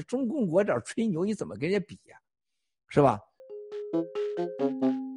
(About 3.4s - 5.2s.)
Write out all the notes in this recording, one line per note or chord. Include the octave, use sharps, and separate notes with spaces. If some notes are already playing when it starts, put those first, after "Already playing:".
Already playing: C5
G#4
G#4
E3 C5
G#4
F3 C5
C#3 C4
C3 C4